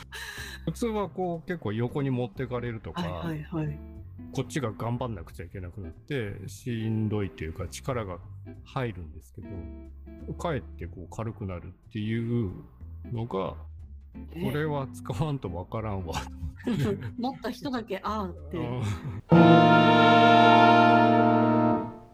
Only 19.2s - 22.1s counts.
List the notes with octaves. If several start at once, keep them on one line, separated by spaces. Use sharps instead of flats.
A#2 E3 A3 D#4 F4 A4 A#4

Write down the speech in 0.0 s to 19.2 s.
普通はこう結構横に持ってかれるとか、はいはいはいこっちが頑張んなくちゃいけなくなって、しんどいというか力が入るんですけど、かえってこう軽くなるっていうのが、これは使わんとわからんわ。持った人だけああってう